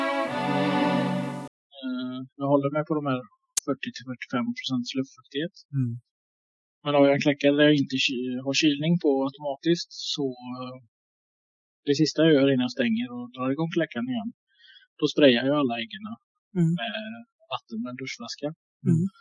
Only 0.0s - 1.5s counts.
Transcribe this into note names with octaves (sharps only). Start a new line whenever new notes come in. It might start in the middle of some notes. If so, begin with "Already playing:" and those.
Already playing: C#4 E4
C#3 F#3 B3 D4